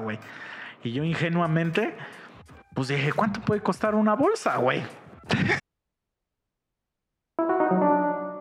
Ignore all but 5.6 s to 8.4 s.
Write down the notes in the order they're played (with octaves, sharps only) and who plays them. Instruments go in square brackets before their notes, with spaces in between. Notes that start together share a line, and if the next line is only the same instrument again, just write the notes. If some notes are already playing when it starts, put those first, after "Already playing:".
[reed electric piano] E4
F#4
D#4
F#3
D4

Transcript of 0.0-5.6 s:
güey. Y yo ingenuamente, pues dije, ¿cuánto puede costar una bolsa, güey?